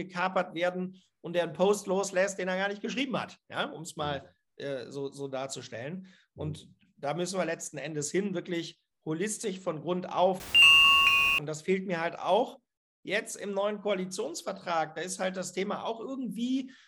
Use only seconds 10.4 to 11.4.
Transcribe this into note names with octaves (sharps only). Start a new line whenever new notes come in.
F7
C#6 E7
C#6
C#6 D#7